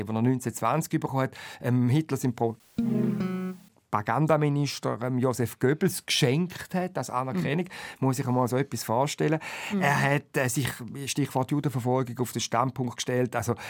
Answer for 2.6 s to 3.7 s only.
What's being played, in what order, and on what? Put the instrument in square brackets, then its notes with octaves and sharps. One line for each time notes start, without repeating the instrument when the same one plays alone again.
[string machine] C3 F3 G#3 [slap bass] A#3
[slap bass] F#3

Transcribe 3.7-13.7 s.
Propagandaminister ähm, Josef Goebbels geschenkt hat, als Anerkennung. Mhm. Muss ich mal so etwas vorstellen. Mhm. Er hat äh, sich, Stichwort Judenverfolgung, auf den Standpunkt gestellt, also